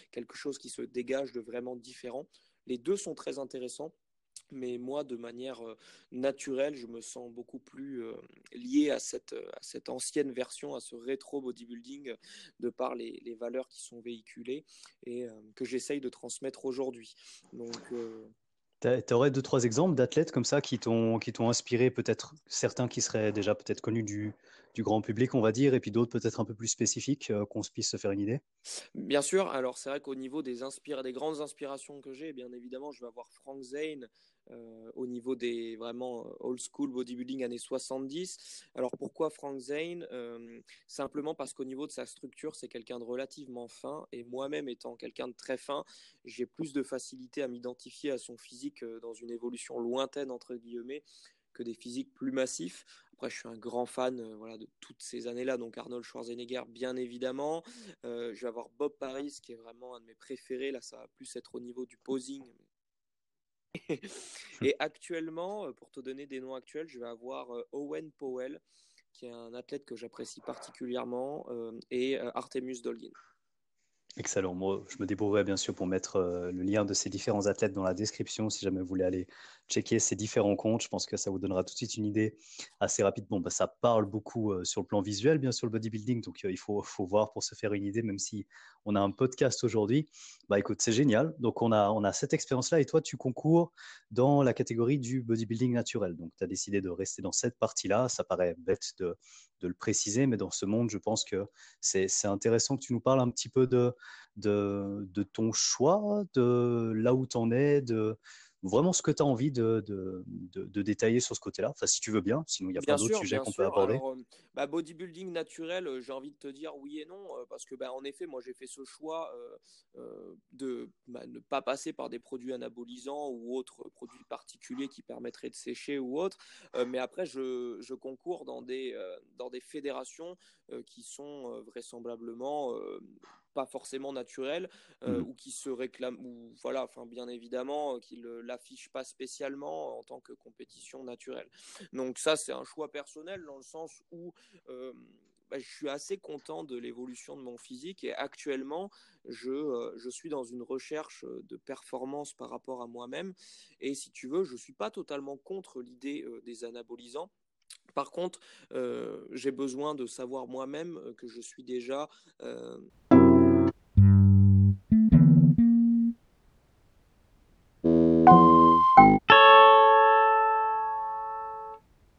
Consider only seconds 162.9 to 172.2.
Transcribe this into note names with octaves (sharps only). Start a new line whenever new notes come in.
F#2 C3 C4 E4
G2
A3
D3 E3 A#3 B3
A#3
E2
F3 F#5 C6
G#1 G5
A4 C#5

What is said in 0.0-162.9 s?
quelque chose qui se dégage de vraiment différent. Les deux sont très intéressants. Mais moi, de manière euh, naturelle, je me sens beaucoup plus euh, lié à cette, à cette ancienne version, à ce rétro bodybuilding, euh, de par les, valeurs qui sont véhiculées et euh, que j'essaye de transmettre aujourd'hui. Euh, T'as- T'aurais deux, trois exemples d'athlètes comme ça qui t'ont inspiré, peut-être certains qui seraient déjà peut-être connus du, du grand public, on va dire, et puis d'autres peut-être un peu plus spécifiques, euh, qu'on se puisse se faire une idée? Bien sûr, alors c'est vrai qu'au niveau des, des grandes inspirations que j'ai, bien évidemment, je vais avoir Frank Zane euh, au niveau des vraiment euh, old school bodybuilding années 70. Alors pourquoi Frank Zane Euh, Simplement parce qu'au niveau de sa structure, c'est quelqu'un de relativement fin et moi-même étant quelqu'un de très fin, j'ai plus de facilité à m'identifier à son physique dans une évolution lointaine, entre guillemets, que des physiques plus massifs. Après, je suis un grand fan voilà, de toutes ces années-là, donc Arnold Schwarzenegger, bien évidemment. Je vais avoir Bob Paris, qui est vraiment un de mes préférés. Là, ça va plus être au niveau du posing. Et actuellement, euh, pour te donner des noms actuels, je vais avoir euh, Owen Powell, qui est un athlète que j'apprécie particulièrement, euh, et Artemus Dolgin. Excellent. Moi, je me débrouillerai bien sûr pour mettre euh, le lien de ces différents athlètes dans la description si jamais vous voulez aller checker ces différents comptes. Je pense que ça vous donnera tout de suite une idée assez rapide. Bon, bah, ça parle beaucoup euh, sur le plan visuel, bien sûr, le bodybuilding. Donc, euh, il faut, faut voir pour se faire une idée, même si on a un podcast aujourd'hui. Bah, écoute, c'est génial. Donc, on a, on a cette expérience-là et toi, tu concours dans la catégorie du bodybuilding naturel. Donc, tu as décidé de rester dans cette partie-là. Ça paraît bête de, de le préciser, mais dans ce monde, je pense que c'est, intéressant que tu nous parles un petit peu de, de, de ton choix, de là où tu en es, de vraiment ce que tu as envie de, de, de, détailler sur ce côté-là. Enfin, si tu veux bien, sinon il y a plein d'autres sujets qu'on peut aborder. Alors, bah, bodybuilding naturel, j'ai envie de te dire oui et non, parce que bah, en effet, moi j'ai fait ce choix de bah, ne pas passer par des produits anabolisants ou autres produits particuliers qui permettraient de sécher ou autres. mais après, je, je, concours dans des, dans des fédérations qui sont vraisemblablement pas forcément naturel euh, mmh. ou qui se réclame ou voilà enfin bien évidemment euh, qu'il l'affiche pas spécialement en tant que compétition naturelle. Donc ça c'est un choix personnel dans le sens où euh, bah, je suis assez content de l'évolution de mon physique et actuellement je, je suis dans une recherche de performance par rapport à moi-même. Et si tu veux je suis pas totalement contre l'idée des anabolisants. Par contre, j'ai besoin de savoir moi-même que je suis déjà